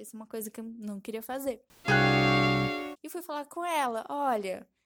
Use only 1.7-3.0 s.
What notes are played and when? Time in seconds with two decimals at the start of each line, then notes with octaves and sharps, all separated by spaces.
1.88 C2 D4 F#4 G#4 C#5 F5 G5 F#6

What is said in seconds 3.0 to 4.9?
E fui falar com ela: olha,